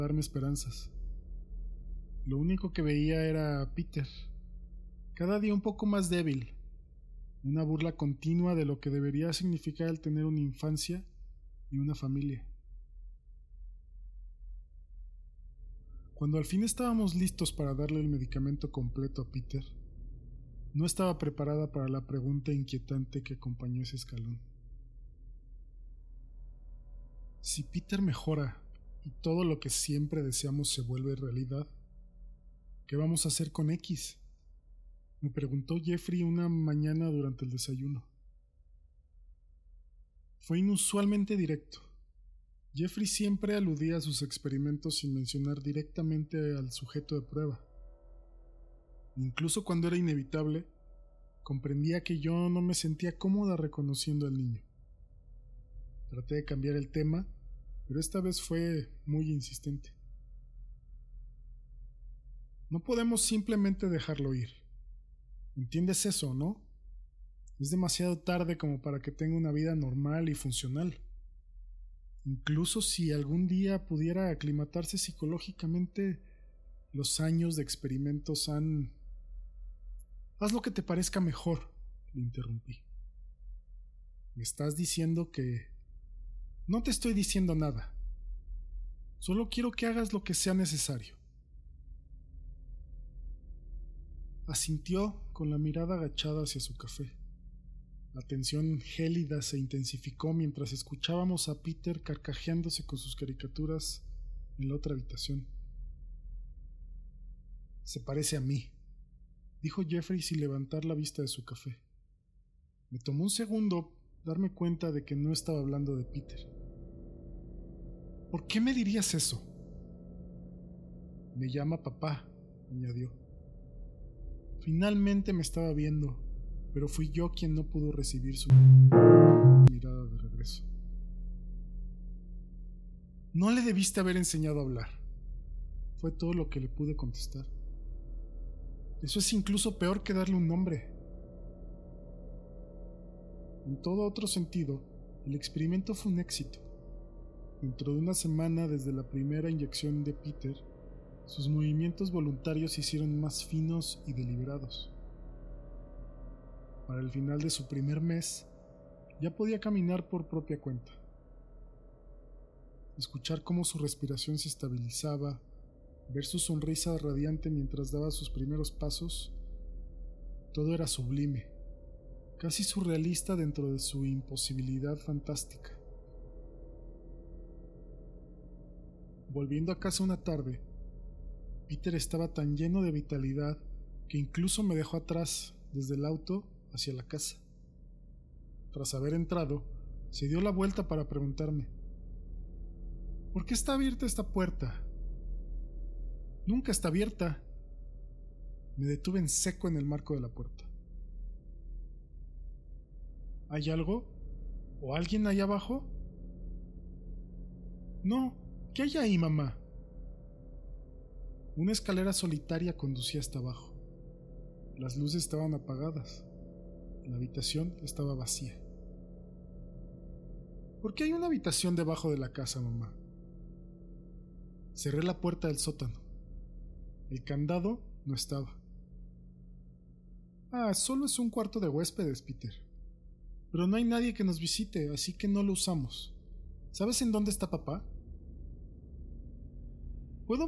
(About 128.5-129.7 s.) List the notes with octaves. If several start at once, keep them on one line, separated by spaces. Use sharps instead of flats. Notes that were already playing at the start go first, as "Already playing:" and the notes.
Already playing: C3
A#2 D#3 F3 A3 D#4
C3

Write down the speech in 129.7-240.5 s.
mirada de regreso. No le debiste haber enseñado a hablar. Fue todo lo que le pude contestar. Eso es incluso peor que darle un nombre. En todo otro sentido, el experimento fue un éxito. Dentro de una semana desde la primera inyección de Peter, sus movimientos voluntarios se hicieron más finos y deliberados. Para el final de su primer mes, ya podía caminar por propia cuenta. Escuchar cómo su respiración se estabilizaba, ver su sonrisa radiante mientras daba sus primeros pasos, todo era sublime, casi surrealista dentro de su imposibilidad fantástica. Volviendo a casa una tarde, Peter estaba tan lleno de vitalidad que incluso me dejó atrás desde el auto hacia la casa. Tras haber entrado, se dio la vuelta para preguntarme, ¿por qué está abierta esta puerta? Nunca está abierta. Me detuve en seco en el marco de la puerta. ¿Hay algo? ¿O alguien ahí abajo? No, ¿qué hay ahí, mamá? Una escalera solitaria conducía hasta abajo. Las luces estaban apagadas. La habitación estaba vacía. ¿Por qué hay una habitación debajo de la casa, mamá? Cerré la puerta del sótano. El candado no estaba. Ah, solo es un cuarto de huéspedes, Peter. Pero no hay nadie que nos visite, así que no lo usamos. ¿Sabes en dónde está papá? ¿Puedo